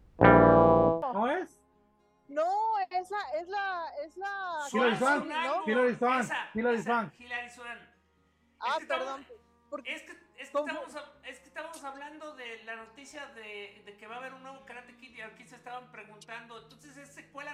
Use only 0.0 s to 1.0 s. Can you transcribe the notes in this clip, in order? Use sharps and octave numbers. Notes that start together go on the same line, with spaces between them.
A#1 E3 G3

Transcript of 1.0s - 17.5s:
No, ¿No es? no, es la, es la, es la. Hilary Swank, Hilary Swank, Hilary Swank. Hilary Swank. Ah, Es que estamos- perdón. Porque, Es que, es, estamos, es que estábamos hablando de la noticia de, de que va a haber un nuevo Karate Kid y aquí se estaban preguntando, entonces ¿es secuela